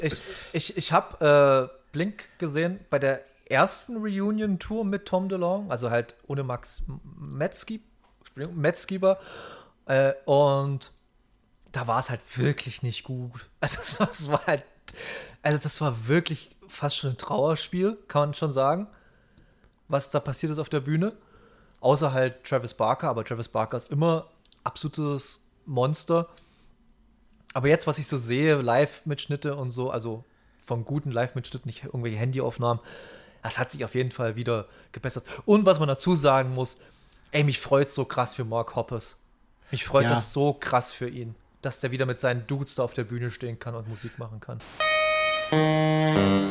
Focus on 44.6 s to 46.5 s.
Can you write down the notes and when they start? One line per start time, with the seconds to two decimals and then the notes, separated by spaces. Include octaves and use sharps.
44.80 D#5 C#7
45.52 D#3
46.16 G2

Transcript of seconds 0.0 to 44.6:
Ich, ich, ich habe äh, Blink gesehen bei der ersten Reunion-Tour mit Tom DeLong, also halt ohne Max Metzgi, Metzgiber. Äh, und da war es halt wirklich nicht gut. Also das war halt, also das war wirklich fast schon ein Trauerspiel, kann man schon sagen, was da passiert ist auf der Bühne. Außer halt Travis Barker, aber Travis Barker ist immer absolutes Monster. Aber jetzt, was ich so sehe, Live-Mitschnitte und so, also von guten Live-Mitschnitten, nicht irgendwelche Handyaufnahmen, das hat sich auf jeden Fall wieder gebessert. Und was man dazu sagen muss, ey, mich freut so krass für Mark Hoppes. Mich freut ja. das so krass für ihn dass der wieder mit seinen Dudes da auf der Bühne stehen kann und Musik machen kann.